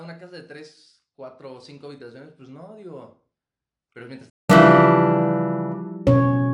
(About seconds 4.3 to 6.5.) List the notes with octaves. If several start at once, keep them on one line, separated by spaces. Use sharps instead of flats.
C#3 E3 F3 G3 D4 E4
B2 C#4 C#5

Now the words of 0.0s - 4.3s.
una casa de tres, cuatro o cinco habitaciones, pues no, digo. Pero mientras